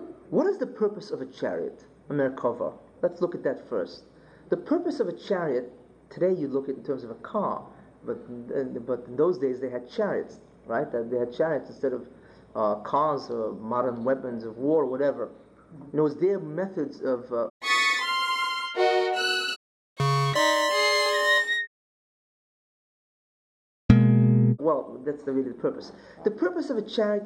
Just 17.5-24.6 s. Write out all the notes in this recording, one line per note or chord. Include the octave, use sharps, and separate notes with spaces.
C#6 D#6 A6 B6
C6 F6
F#4 A#4 D#5
E6 F#6
C#3 C#6
D#4 D5 C6 B6
G#4 C7
A#6
B2 G#3 A#3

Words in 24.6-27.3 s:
well, that's the really the purpose. The purpose of a chariot